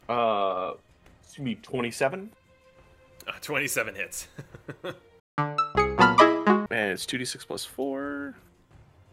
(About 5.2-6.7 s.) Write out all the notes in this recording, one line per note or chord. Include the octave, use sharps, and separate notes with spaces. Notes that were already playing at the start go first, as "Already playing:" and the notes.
D3
E6
C2 G#4 C#7
A#2 F#3 B3 A5 B5 F6
E4 G#4 D#5 B5 D6
G#3 F#4